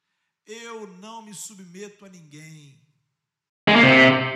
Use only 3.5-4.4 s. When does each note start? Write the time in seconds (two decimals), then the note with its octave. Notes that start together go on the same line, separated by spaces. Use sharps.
3.68 G#3
3.76 A#3
3.83 C3